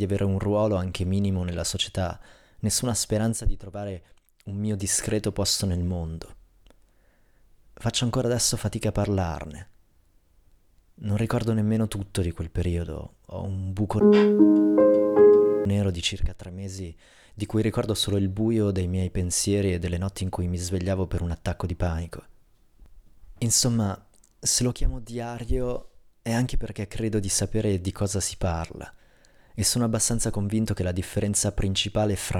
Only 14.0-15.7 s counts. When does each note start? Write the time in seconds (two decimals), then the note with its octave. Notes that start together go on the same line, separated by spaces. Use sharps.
14.01 G#3
14.39 D#4
14.78 C5
15.16 G#4